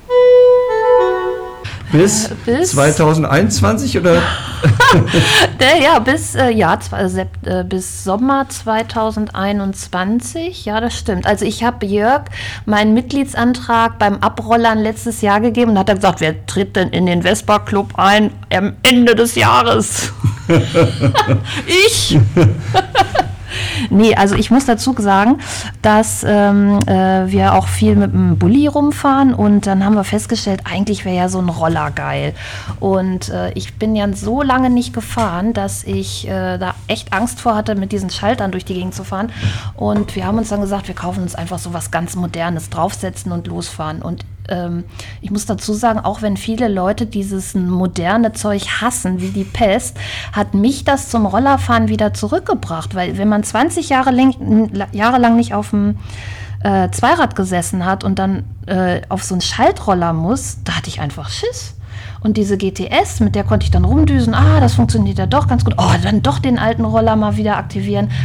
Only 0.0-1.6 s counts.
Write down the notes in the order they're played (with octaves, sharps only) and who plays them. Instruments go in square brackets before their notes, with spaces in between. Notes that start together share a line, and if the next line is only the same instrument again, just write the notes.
[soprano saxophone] B4
A4
B4
F#4